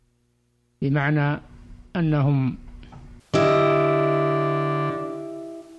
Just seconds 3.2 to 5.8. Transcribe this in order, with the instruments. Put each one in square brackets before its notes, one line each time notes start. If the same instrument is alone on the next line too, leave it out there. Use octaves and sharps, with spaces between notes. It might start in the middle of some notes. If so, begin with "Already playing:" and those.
[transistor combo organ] D3 [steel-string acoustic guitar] E4 G4 D#5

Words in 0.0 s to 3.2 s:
بمعنى أنهم